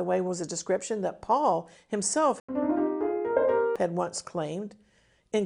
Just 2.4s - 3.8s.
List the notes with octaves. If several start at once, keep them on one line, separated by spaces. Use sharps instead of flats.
C4
D4
D#4
F4
D#4 G4
F4 G#4
A#4
C5
G4 A#4